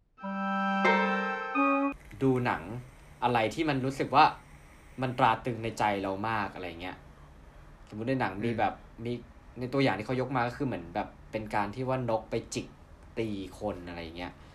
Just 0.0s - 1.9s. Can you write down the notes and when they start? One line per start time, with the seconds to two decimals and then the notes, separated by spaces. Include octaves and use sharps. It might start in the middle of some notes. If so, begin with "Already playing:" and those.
0.24 G3 G5 E6
0.84 A4 A#4 C5
1.55 C#4 D#6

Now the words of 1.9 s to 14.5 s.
ดูหนังอะไรที่มันรู้สึกว่ามันตราตรึงในใจเรามากอะไรเงี้ยสมมุติในหนังมีแบบมีในตัวอย่างที่เขายกมาก็คือเหมือนแบบเป็นการที่ว่านกไปจิกตีคนอะไรเงี้ย